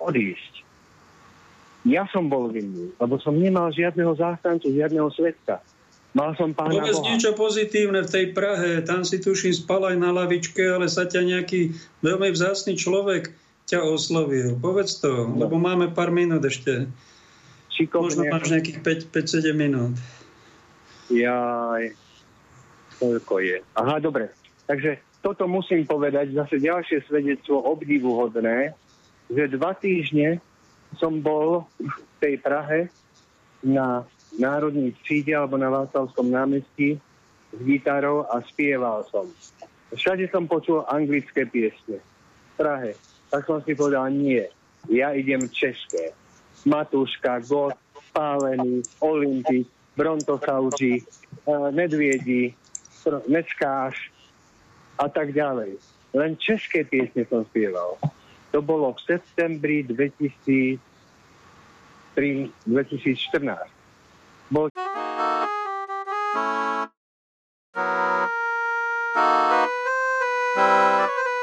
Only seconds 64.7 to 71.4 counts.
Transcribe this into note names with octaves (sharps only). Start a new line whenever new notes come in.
F#4
G4
A#3 D#4 F#4 G#4
A4
G#4
G4
G4
G4
G#4
A3 C#4 E4
F#3 B3 E4 A#4
A#3 D#4 F#4 A4
B4
C5
B4
G3 C4 E4
D5
C#5
C5
B4